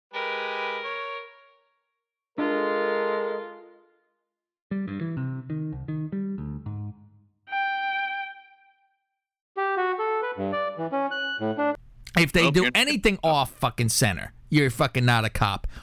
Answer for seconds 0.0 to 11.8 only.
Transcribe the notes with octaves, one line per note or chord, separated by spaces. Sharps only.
G#3 G4 A#4 B4
C#5
G#3 D4 F4 A4 A#4
G3
G2
E3
C3
D#3
C2
D#3
G3
D2
G#2
G5
G4
F#4
A4
B4
G2
D5
E3
C#4
F#6
A2
D4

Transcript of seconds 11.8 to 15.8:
If they do anything off fucking center, you're fucking not a cop.